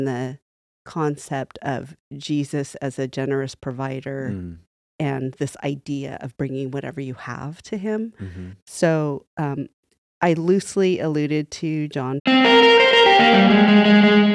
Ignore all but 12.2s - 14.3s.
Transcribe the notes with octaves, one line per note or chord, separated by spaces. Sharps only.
C4
A#4
A#4
C5
A#4
G4
A#3
G3
G#3
G#3
G#3
G#3